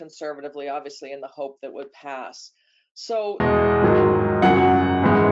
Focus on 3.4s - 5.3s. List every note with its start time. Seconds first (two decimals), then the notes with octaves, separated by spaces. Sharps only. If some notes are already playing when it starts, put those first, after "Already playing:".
Already playing: E2 B2 G#3 D#5
3.82 G#2 D#3 F#3
4.42 F#2 C#3 F#3 F#5
5.02 G#2 E3 G#3